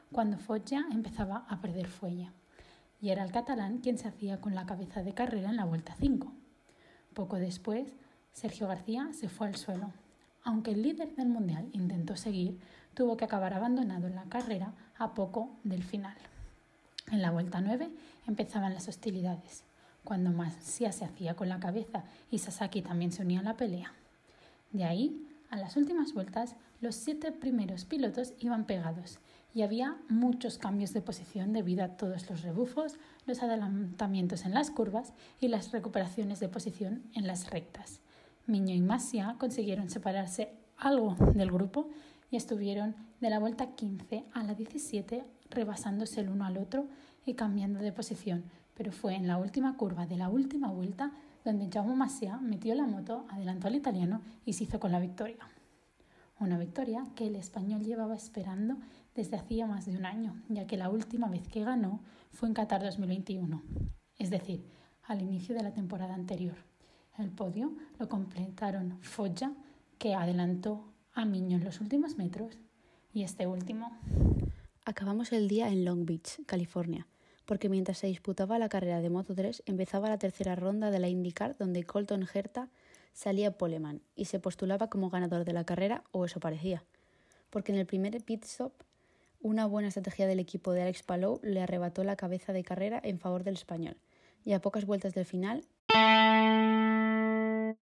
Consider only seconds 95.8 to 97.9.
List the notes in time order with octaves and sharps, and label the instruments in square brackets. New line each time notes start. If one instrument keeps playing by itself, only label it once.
[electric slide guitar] A3 A4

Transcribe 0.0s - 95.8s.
cuando Foggia empezaba a perder fuelle. Y era el catalán quien se hacía con la cabeza de carrera en la vuelta 5. Poco después, Sergio García se fue al suelo. Aunque el líder del mundial intentó seguir, tuvo que acabar abandonado en la carrera a poco del final. En la vuelta 9 empezaban las hostilidades, cuando Masia se hacía con la cabeza y Sasaki también se unía a la pelea. De ahí, a las últimas vueltas, los siete primeros pilotos iban pegados y había muchos cambios de posición debido a todos los rebufos, los adelantamientos en las curvas y las recuperaciones de posición en las rectas. Miño y Masia consiguieron separarse algo del grupo y estuvieron de la vuelta 15 a la 17 rebasándose el uno al otro y cambiando de posición, pero fue en la última curva de la última vuelta donde Jaume Masia metió la moto, adelantó al italiano y se hizo con la victoria. Una victoria que el español llevaba esperando desde hacía más de un año, ya que la última vez que ganó fue en Qatar 2021, es decir, al inicio de la temporada anterior. El podio lo completaron Foggia, que adelantó a Miño en los últimos metros, y este último Acabamos el día en Long Beach, California, porque mientras se disputaba la carrera de Moto 3 empezaba la tercera ronda de la IndyCar donde Colton Herta salía poleman y se postulaba como ganador de la carrera, o eso parecía, porque en el primer pit stop una buena estrategia del equipo de Alex Palou le arrebató la cabeza de carrera en favor del español, y a pocas vueltas del final,